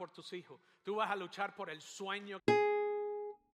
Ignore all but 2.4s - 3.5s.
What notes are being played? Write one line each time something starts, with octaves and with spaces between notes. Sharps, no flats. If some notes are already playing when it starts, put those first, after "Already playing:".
G#4